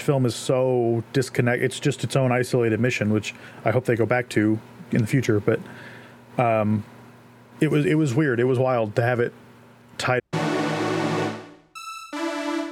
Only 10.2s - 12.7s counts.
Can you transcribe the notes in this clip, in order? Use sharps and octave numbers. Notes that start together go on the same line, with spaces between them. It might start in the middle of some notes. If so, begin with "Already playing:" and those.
A2 D#3 E3 D4 F#4
E6
D4 E4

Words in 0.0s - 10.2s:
film is so disconnect, it's just its own isolated mission, which I hope they go back to in the future. But um, it was it was weird, it was wild to have it tie